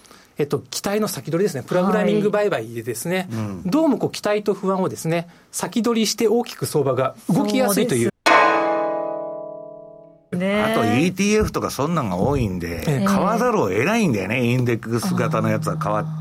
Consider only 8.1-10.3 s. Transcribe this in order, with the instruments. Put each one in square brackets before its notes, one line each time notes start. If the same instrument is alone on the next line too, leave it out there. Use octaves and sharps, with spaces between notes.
[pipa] D3 E3 G#3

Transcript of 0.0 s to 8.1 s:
えっと、期待の先取りですね、プログラミング売買でですね、はい、どうもこう期待と不安をですね、先取りして大きく相場が動きやすいという。